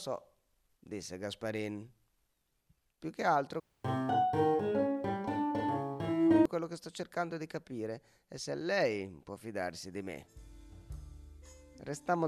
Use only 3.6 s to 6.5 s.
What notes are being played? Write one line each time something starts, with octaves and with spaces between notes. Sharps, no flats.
C3
F#5
D#3
G#3
C#4
G3
D4
D4
C#3
E3
D#4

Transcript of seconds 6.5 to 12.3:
quello che sto cercando di capire è se lei può fidarsi di me. Restammo